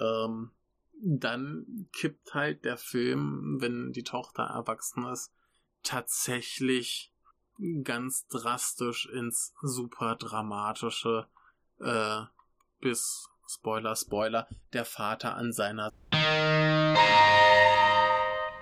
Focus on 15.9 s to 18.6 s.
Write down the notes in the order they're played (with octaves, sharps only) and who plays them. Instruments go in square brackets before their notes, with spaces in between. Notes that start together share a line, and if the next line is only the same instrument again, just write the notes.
[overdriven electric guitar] D#3
[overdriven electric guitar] C5 D#5 [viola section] A#5